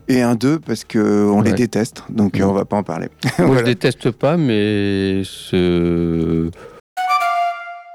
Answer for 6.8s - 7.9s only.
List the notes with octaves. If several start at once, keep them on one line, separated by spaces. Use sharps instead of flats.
F#5
D6
F5